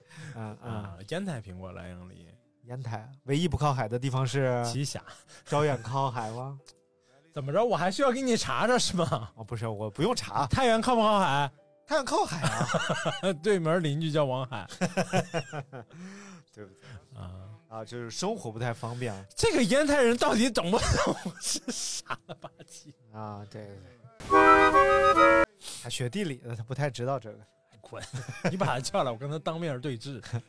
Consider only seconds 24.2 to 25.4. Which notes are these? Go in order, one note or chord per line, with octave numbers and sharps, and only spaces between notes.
D#4 G4 B4 C#6
E6
D#6
G4 C#5 C#6
D#6
D#6
E4 A#4 C#5 D#6